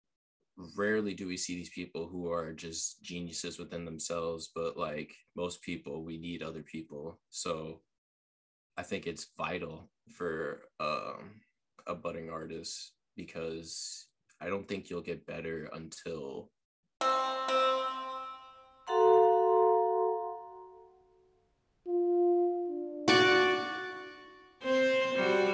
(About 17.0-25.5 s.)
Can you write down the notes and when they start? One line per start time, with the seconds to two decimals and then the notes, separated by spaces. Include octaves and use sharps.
17.01 C4
17.48 C4
18.87 F#4 A4 F5 F#5 A#5 C6
21.86 F4
22.68 D4
23.08 F#4 D5 C#6
24.63 C4 C5
25.15 G3 F#4